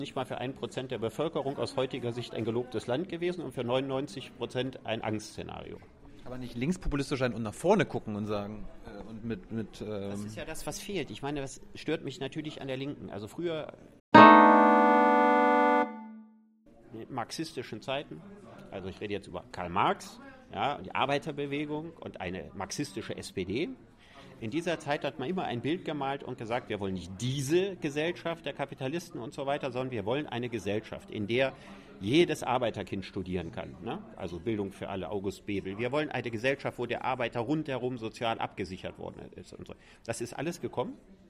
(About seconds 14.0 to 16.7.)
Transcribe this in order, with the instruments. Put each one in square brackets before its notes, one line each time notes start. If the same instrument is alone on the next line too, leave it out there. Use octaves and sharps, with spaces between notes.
[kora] A3 D#4 [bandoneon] B3 D4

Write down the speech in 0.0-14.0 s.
nicht mal für ein Prozent der Bevölkerung aus heutiger Sicht ein gelobtes Land gewesen und für 99 Prozent ein Angstszenario. Aber nicht linkspopulistisch sein und nach vorne gucken und sagen äh, und mit mit. Ähm das ist ja das, was fehlt. Ich meine, das stört mich natürlich an der Linken. Also früher